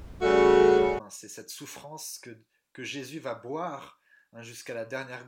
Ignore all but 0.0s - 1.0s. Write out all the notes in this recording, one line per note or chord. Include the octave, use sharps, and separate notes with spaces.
C#3 G3 A3 F#4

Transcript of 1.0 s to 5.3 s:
Hein, c'est cette souffrance que, que, Jésus va boire hein, jusqu'à la dernière